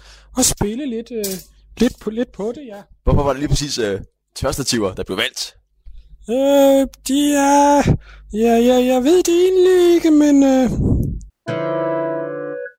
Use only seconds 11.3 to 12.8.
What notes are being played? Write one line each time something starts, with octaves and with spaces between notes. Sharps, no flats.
D3 F3 D#4 E4 B4 C#5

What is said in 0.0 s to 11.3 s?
at spille lidt, øh, lidt, på, lidt på det, ja. Hvorfor var det lige præcis øh, tørstativer, der blev valgt? Øh, de er... Ja, ja, jeg ved det egentlig ikke, men... Øh,